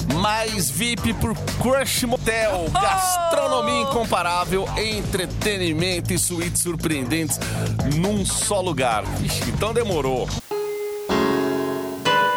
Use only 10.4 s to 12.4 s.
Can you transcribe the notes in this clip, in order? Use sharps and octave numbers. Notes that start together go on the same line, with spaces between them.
G#4
F#2 A2 C#3 G#3 A3
G#3 B4 D5 A5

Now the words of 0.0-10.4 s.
Mais VIP por Crush Motel. Gastronomia incomparável, entretenimento e suítes surpreendentes num só lugar. Ixi, então demorou.